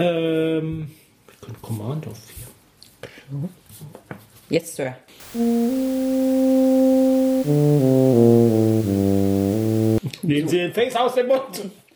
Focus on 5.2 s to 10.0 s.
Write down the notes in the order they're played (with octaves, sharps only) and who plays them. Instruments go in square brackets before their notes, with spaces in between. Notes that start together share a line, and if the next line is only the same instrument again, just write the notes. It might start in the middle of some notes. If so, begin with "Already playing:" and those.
[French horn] A#3
C4
D3
C3
A#2
A2
G2
A2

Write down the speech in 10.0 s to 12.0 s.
Nehmen Sie den Face aus dem Mund!